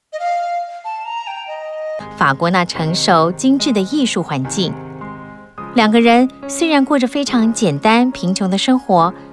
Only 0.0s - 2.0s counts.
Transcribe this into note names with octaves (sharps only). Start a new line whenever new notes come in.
D#5
F5
A5
A#5
G5
D#5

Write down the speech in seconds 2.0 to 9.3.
法国那成熟精致的艺术环境。两个人虽然过着非常简单贫穷的生活，